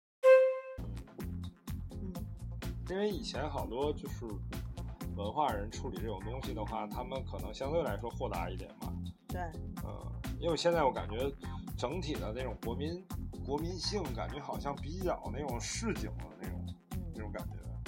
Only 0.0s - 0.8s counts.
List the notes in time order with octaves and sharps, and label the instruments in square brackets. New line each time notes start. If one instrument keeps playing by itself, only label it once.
[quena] C5